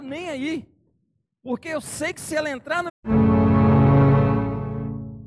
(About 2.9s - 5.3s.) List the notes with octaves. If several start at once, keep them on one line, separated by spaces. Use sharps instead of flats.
A1 F#2 C#3 A3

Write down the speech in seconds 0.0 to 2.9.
nem aí. Porque eu sei que se ela entrar no